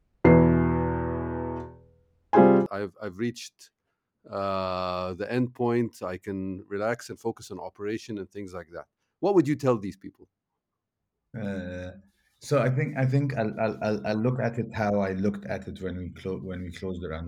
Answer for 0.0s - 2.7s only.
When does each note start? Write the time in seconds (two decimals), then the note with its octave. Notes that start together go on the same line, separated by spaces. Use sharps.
0.24 E2 B2 E3 C7
2.33 C3 G3 F4 G#4 C5 G#5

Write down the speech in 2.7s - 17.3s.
I've I've reached uh, the end point. I can relax and focus on operation and things like that. What would you tell these people? Uh, so I think I think I'll, I'll I'll look at it how I looked at it when we closed when we closed the round.